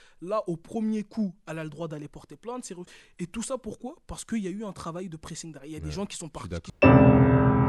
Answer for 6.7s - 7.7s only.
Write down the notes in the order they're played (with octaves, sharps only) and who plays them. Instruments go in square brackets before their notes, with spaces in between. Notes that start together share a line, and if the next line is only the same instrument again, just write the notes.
[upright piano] E1 C#2 C3 D5 E7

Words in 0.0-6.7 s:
Là, au premier coup, elle a le droit d'aller porter plainte. Et tout ça, pourquoi? Parce qu'il y a eu un travail de pressing derrière. Il y a des gens qui sont partis,